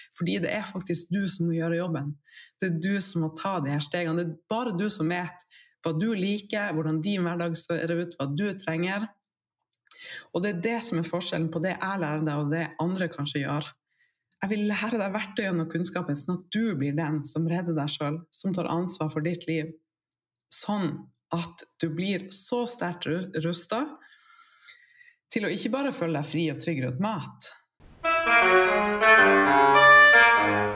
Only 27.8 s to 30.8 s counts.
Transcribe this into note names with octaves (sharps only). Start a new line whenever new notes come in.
E4
A#3
F#3
G#3
A3
G2
C#3
D5
A#3
G#2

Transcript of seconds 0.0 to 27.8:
Fordi det er faktisk du som må gjøre jobben. Det er du som må ta de her stegene. Det er bare du som vet hva du liker, hvordan din hverdag ser ut, hva du trenger. Og det er det som er forskjellen på det jeg lærer deg, og det andre kanskje gjør. Jeg vil lære deg verktøyene og kunnskapen sånn at du blir den som redder deg sjøl, som tar ansvar for ditt liv. Sånn at du blir så sterkt rusta til å ikke bare føle deg fri og trygg rundt mat,